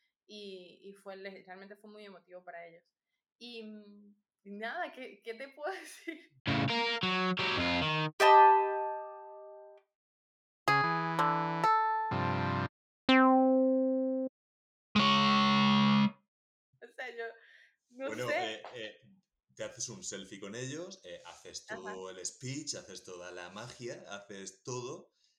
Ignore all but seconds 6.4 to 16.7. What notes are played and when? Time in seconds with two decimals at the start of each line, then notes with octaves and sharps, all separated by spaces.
6.48 A2 C#3
6.70 A#4 F5
7.03 F#3
7.39 F#3 G4
7.58 F2 F4
7.82 D#3
8.20 G4 D#5 A5 B5
10.68 C#3 G#4
10.83 E3
11.19 D3
11.64 A4
12.11 G2 C3 F3
13.09 C4
14.96 G#3 C#5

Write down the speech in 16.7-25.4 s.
O sea, yo no bueno, sé. Eh, eh, te haces un selfie con ellos, eh, haces todo el speech, haces toda la magia, haces todo,